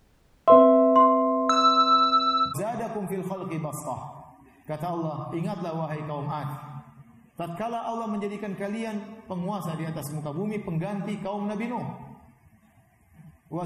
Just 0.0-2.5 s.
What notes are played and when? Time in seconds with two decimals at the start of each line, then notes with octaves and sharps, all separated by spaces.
0.48 C4 B4 E5 C6
0.96 C6
1.49 E6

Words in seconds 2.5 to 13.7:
zadakum fil khalqi bastah." Kata Allah, ingatlah wahai kaum Ad. Tatkala Allah menjadikan kalian penguasa di atas muka bumi, pengganti kaum Nabi Nuh. Wa